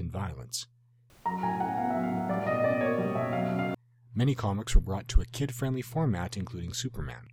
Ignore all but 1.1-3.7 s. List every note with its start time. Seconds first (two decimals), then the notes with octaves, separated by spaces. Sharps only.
1.26 F#3 A#5
1.43 A2 G#5
1.60 A2 F#5
1.77 B3 F5
1.90 E5
1.95 F#3
2.03 F5
2.12 A2
2.29 G3 D5
2.46 B2 D#5
2.64 B2 D5
2.81 A#3 C#5
2.98 G3
3.15 B2 E5
3.33 F#3 F5
3.50 C#3
3.59 F5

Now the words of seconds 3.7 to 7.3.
Many comics were brought to a kid friendly format, including Superman.